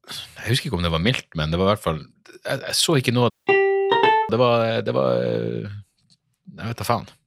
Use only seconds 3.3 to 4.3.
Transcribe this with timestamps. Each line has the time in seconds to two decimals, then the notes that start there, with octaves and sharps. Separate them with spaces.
3.49 G4
3.92 A#4
4.03 A4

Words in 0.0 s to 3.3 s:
Jeg husker ikke om det var mildt, men det var i hvert fall Jeg, jeg så ikke noe.